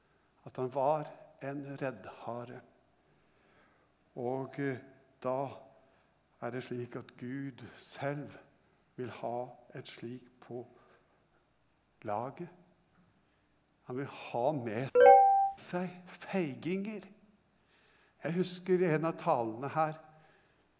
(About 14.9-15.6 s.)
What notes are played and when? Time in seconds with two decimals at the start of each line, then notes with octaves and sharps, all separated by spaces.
14.95 B4
15.00 C#5
15.06 G5